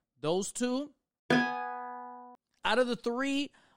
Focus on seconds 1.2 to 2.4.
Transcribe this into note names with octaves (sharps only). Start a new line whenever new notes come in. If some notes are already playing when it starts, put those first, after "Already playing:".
B3 G#5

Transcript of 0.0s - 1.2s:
those two,